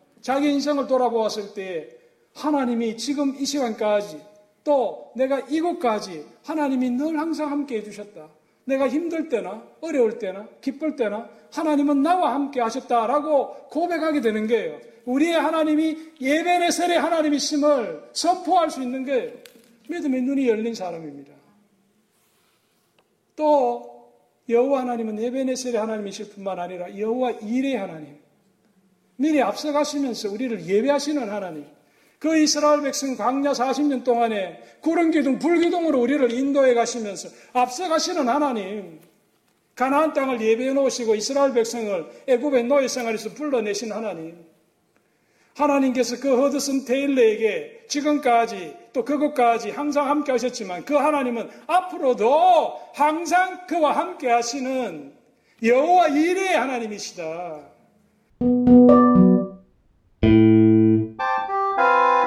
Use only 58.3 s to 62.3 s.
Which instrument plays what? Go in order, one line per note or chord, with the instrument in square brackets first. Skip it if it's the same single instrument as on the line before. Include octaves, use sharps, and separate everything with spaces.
[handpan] B3
B3
D5
F#3
[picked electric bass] A2
[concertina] C5 G5 A5 D6
G4
C4 F4 B4 F5 G#5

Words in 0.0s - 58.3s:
자기 인생을 돌아보았을 때 하나님이 지금 이 시간까지 또 내가 이곳까지 하나님이 늘 항상 함께 해주셨다. 내가 힘들 때나 어려울 때나 기쁠 때나 하나님은 나와 함께 하셨다라고 고백하게 되는 거예요. 우리의 하나님이 예배의셀의 하나님이심을 선포할 수 있는 게 믿음의 눈이 열린 사람입니다. 또 여호와 하나님은 예배의셀의 하나님이실 뿐만 아니라 여호와 일의 하나님, 미리 앞서가시면서 우리를 예배하시는 하나님, 그 이스라엘 백성 광야 40년 동안에 구름 기둥, 불 기둥으로 우리를 인도해 가시면서 앞서 가시는 하나님, 가나안 땅을 예배해 놓으시고 이스라엘 백성을 애굽의 노예 생활에서 불러내신 하나님, 하나님께서 그 허드슨 테일러에게 지금까지 또 그것까지 항상 함께 하셨지만 그 하나님은 앞으로도 항상 그와 함께 하시는 여호와 일의 하나님이시다.